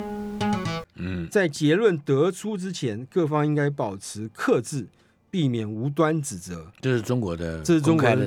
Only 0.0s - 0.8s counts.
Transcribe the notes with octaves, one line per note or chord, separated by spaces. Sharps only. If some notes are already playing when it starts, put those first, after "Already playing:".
Already playing: G#3
G#3
F#3
E3